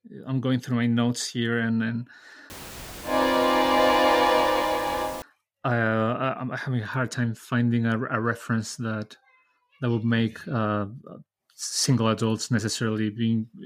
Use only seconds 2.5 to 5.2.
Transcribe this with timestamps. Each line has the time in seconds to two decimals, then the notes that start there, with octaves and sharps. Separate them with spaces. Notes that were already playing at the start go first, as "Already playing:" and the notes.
3.07 C4 D#4 F4 B4 D5 G#5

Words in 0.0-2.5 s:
I'm going through my notes here, and and